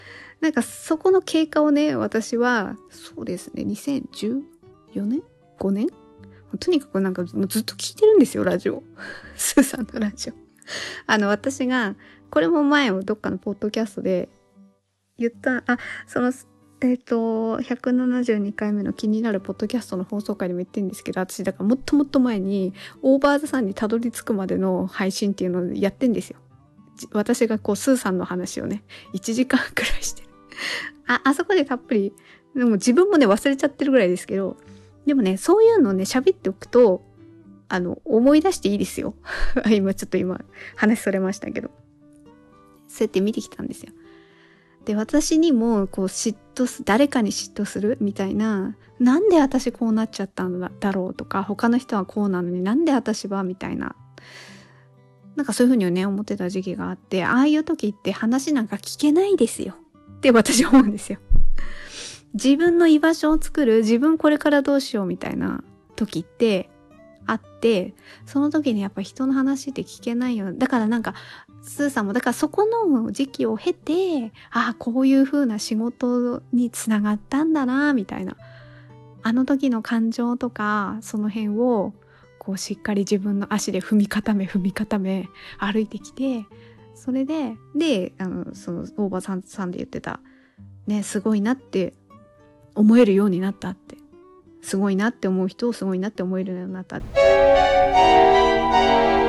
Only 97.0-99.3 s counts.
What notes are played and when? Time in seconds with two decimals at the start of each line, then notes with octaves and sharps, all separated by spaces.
97.16 C#4 G4 C#5 E5
97.55 D5 F#5
97.95 A#3 E4 G4 F#5 A#5
98.33 G5 B5
98.73 A#3 C#4 E4 G4 F#5 A#5